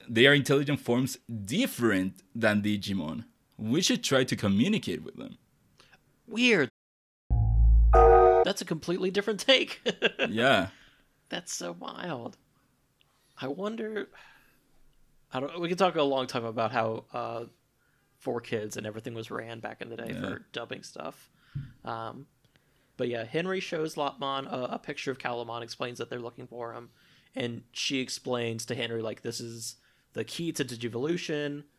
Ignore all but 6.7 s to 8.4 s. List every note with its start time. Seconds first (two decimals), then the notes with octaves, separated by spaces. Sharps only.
7.31 A1
7.93 F#4 A#4 E5 F#5 G5 D#6